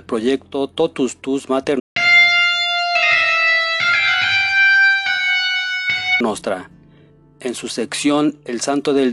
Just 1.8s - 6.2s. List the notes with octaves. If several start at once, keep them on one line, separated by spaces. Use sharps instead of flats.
F5
E5
D#5
E5
F5
G5
F#5
G5
F#5
F#5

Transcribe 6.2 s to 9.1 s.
Nostra, en su sección El Santo del